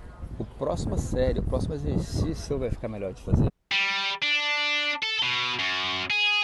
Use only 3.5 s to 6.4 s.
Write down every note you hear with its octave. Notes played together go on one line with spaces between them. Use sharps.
G3
D4
A4
B2
F#2
G#4